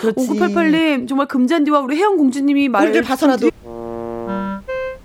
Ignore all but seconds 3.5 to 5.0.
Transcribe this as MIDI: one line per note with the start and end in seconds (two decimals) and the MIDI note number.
3.64 4.49 46
4.28 4.55 55
4.69 4.92 72